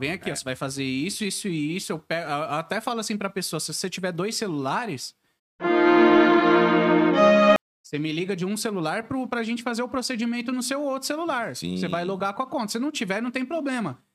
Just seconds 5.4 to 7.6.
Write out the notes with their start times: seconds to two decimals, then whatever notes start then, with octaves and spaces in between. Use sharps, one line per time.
5.62 F3 A#3 D#4 F4
6.39 F3 A#3 D#4
7.16 G#3 C#4 D#5